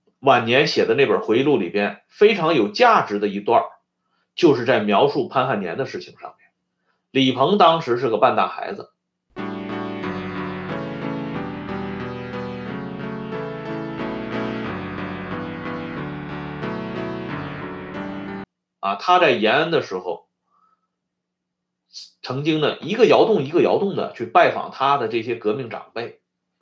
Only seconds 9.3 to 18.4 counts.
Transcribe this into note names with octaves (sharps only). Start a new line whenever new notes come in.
A2 G3 D4 F#4
A2 G3 D4 F#4
G1 G2 F#3
G1 G2 F#3
C#3 E3 A3 C#4
C#3 E3 A3 C#4
E2 B2 G3 D4 G4
E2 B2 G3 D4 G4
B2 G3 B3
B2 G3 B3
C#3 F#3 A3
C#3 F#3 A3
C#3 E3 A3 E4 A4
C#3 E3 A3 E4 A4
B1 B2 A3 C#4 E4
B1 B2 A3 C#4 E4
G1 G2 F#3
G1 G2 F#3
A1 G2 E3 B3
A1 G2 E3 B3
D2 D3 F#3
D2 D3 F#3
B2 F#3 A3 E4
B2 F#3 A3 E4
G1 F#2 D3 F#3
G1 F#2 D3 F#3
A1 A2 G3 D4
G3 D4